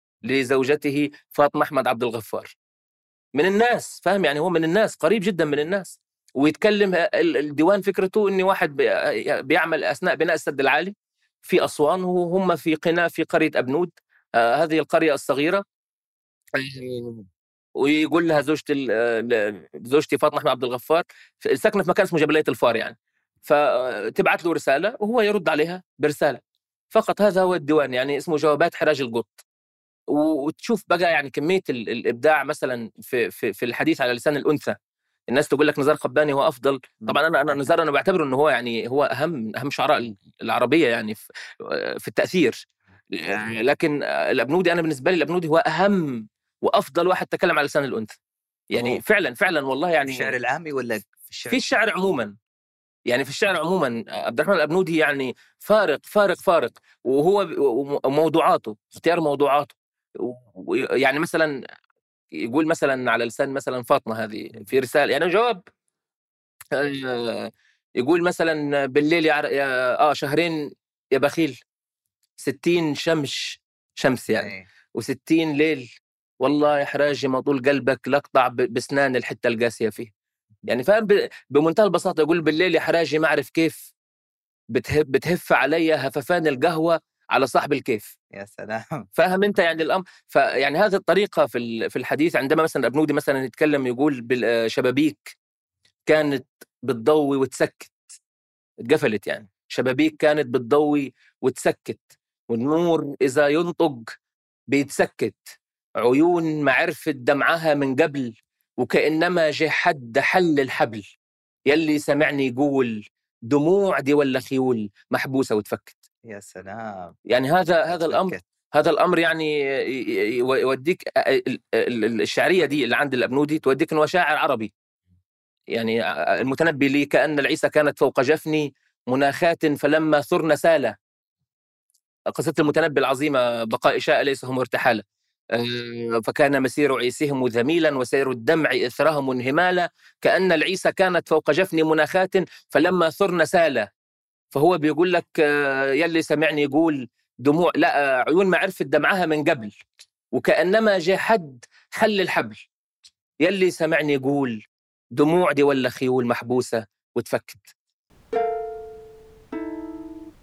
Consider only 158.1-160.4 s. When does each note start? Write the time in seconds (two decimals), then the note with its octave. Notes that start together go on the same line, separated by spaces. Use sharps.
158.33 A4 A#4 F5
159.52 D#4 E4 A4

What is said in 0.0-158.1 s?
لزوجته فاطمة أحمد عبد الغفار. من الناس فاهم؟ يعني هو من الناس قريب جدا من الناس. ويتكلم ال- الديوان فكرته ان واحد بي- بيعمل أثناء بناء السد العالي في أسوان وهم في قنا في قرية أبنود. آه، هذه القرية الصغيرة. آه، ويقول لها زوجتي آه، زوجتي فاطمة أحمد عبد الغفار ساكنه في مكان اسمه جبلية الفار يعني. فتبعت له رسالة وهو يرد عليها برسالة. فقط هذا هو الديوان يعني اسمه جوابات حراج القط. وتشوف بقى يعني كمية ال- الإبداع مثلا في في في الحديث على لسان الأنثى. الناس تقول لك نزار قباني هو أفضل. طبعا أنا أنا نزار أنا بعتبره إنه هو يعني هو أهم أهم شعراء العربية يعني في في التأثير. لكن الأبنودي أنا بالنسبة لي الأبنودي هو أهم وأفضل واحد تكلم على لسان الأنثى. يعني أوه. فعلا فعلا والله يعني الشعر العامي ولا في الشعر في الشعر عموما. يعني في الشعر عموما عبد الرحمن الأبنودي يعني فارق فارق فارق. وهو وموضوعاته اختيار موضوعاته. يعني مثلا يقول مثلا على لسان مثلا فاطمة هذه في رسالة يعني جواب آه، يقول مثلا بالليل يا, آه شهرين يا بخيل ستين شمس شمس يعني إيه. وستين ليل والله يا حراجي ما طول قلبك لقطع بسنان الحتة القاسية فيه. يعني فاهم؟ بمنتهى البساطة يقول بالليل يا حراجي ما أعرف كيف بتهف, بتهف علي هففان القهوة على صاحب الكيف. يا سلام. فاهم أنت يعني الامر فيعني هذه الطريقة في في الحديث عندما مثلا ابنودي مثلا يتكلم يقول بالشبابيك كانت بتضوي وتسكت. اتقفلت يعني. شبابيك كانت بتضوي وتسكت. والنور إذا ينطق بيتسكت. عيون ما عرفت دمعها من قبل وكأنما جه حد حل الحبل. يلي سمعني يقول دموع دي ولا خيول محبوسة وتفكت. يا سلام! يعني هذا هذا الأمر سكت. هذا الأمر يعني يوديك ال- ال- الشعرية دي اللي عند الابنودي توديك إنه شاعر عربي. يعني المتنبي لي كأن العيسى كانت فوق جفني مناخات فلما ثرن سال قصة المتنبي العظيمة بقاء شاء ليس هم ارتحالا. آه، فكان مسير عيسهم ذميلا وسير الدمع إثرهم انهمالا كأن العيسى كانت فوق جفني مناخات فلما ثرن سال فهو بيقول لك آه، يلي سمعني يقول دموع لا آه، عيون ما عرفت دمعها من قبل وكأنما جاء حد حل الحبل يلي سمعني يقول دموع دي ولا خيول محبوسة وتفكت.